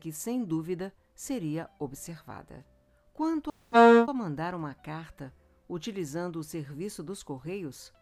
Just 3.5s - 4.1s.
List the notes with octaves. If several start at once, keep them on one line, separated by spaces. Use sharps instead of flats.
A#3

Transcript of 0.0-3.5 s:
que sem dúvida seria observada. Quanto